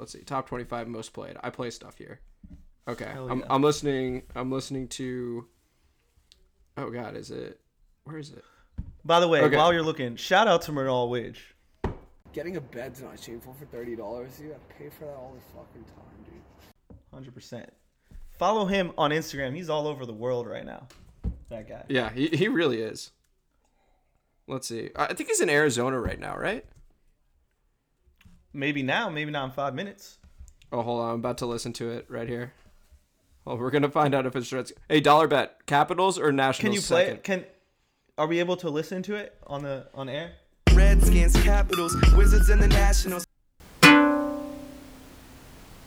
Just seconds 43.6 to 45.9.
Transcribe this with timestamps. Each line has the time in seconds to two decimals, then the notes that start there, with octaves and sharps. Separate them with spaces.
43.83 C4 D4 B4 C#5